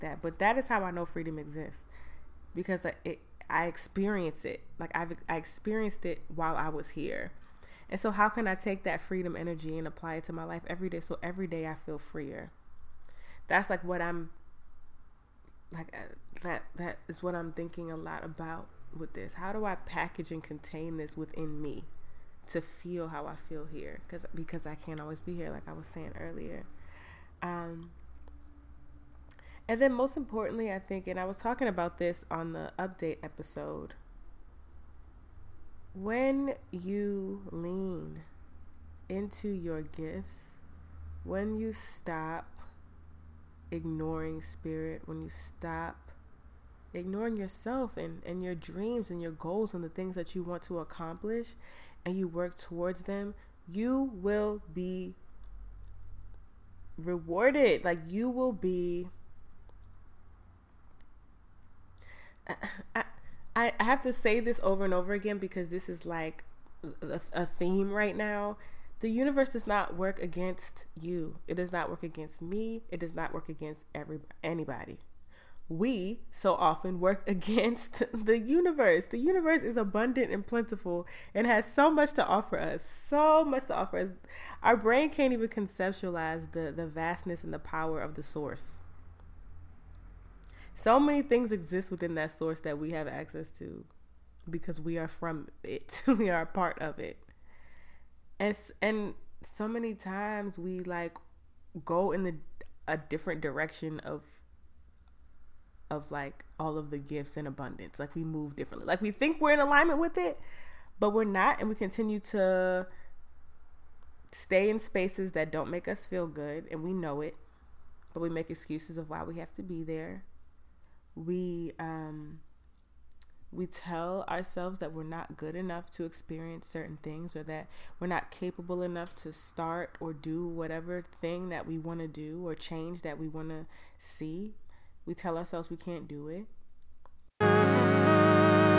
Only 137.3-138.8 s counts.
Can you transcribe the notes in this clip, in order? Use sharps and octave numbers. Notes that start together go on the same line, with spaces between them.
G#2 D#3 F#3 G#4
C#4
B3
C#4
D#4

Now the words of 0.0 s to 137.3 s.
that but that is how i know freedom exists. Because I, it, I experience it. Like I've I experienced it while I was here. And so how can I take that freedom energy and apply it to my life every day so every day I feel freer? That's like what I'm like uh, that that is what I'm thinking a lot about with this. How do I package and contain this within me to feel how I feel here? Because because I can't always be here, like I was saying earlier. Um, And then, most importantly, I think, and I was talking about this on the update episode, when you lean into your gifts, when you stop ignoring spirit, when you stop ignoring yourself and, and your dreams and your goals and the things that you want to accomplish and you work towards them, you will be rewarded. Like you will be. I, I, I have to say this over and over again because this is like a, a theme right now. The universe does not work against you. It does not work against me. It does not work against every anybody we so often work against the universe. The universe is abundant and plentiful and has so much to offer us. So much to offer us. Our brain can't even conceptualize the, the vastness and the power of the source. So many things exist within that source that we have access to because we are from it. we are a part of it. And and so many times we like go in the a different direction of of like all of the gifts in abundance. Like we move differently. Like we think we're in alignment with it, but we're not. And we continue to stay in spaces that don't make us feel good. And we know it, but we make excuses of why we have to be there. We, um, we tell ourselves that we're not good enough to experience certain things or that we're not capable enough to start or do whatever thing that we want to do or change that we want to see we tell ourselves we can't do it.